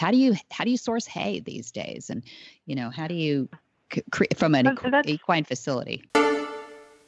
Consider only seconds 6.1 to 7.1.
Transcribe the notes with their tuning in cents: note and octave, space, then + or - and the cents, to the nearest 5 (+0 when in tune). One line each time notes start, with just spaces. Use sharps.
D4 +0 A4 +0 F5 -5